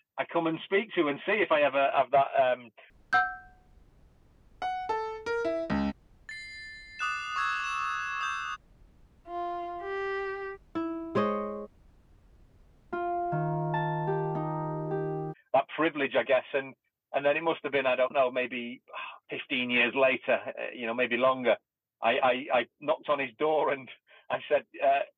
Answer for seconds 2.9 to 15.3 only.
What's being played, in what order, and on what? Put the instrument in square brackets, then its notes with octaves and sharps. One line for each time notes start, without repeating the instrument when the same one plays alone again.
[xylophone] F#5 E6 G6
[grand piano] F#5
A4
A#4
E4
C#2
[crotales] A6 C7
D6 D#6 F#6 E7
C#6 D6 E6 G#6
D6 E7
D#6 G6
[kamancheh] F4
G4
[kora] E4
G#3 C5 C#5 D#5
[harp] F4
D#3
A5
G4
D#4
G4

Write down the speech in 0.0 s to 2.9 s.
I come and speak to and see if I ever have that um,